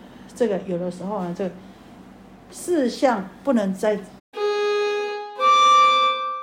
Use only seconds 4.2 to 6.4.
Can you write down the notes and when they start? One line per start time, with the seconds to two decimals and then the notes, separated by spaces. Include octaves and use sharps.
4.35 G#4
5.37 C5 D6